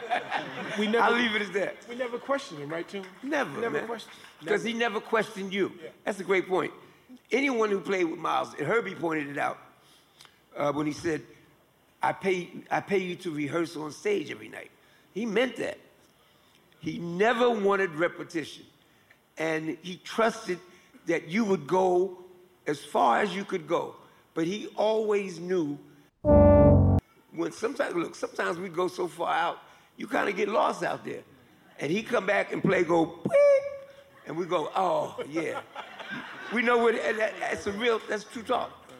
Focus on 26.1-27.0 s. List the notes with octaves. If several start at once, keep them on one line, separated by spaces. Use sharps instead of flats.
F#1 C#2 D4
F#1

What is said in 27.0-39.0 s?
when sometimes, look, sometimes we go so far out, you kind of get lost out there. And he come back and play go, and we go, oh, yeah. we know what, that, that's a real, that's true talk.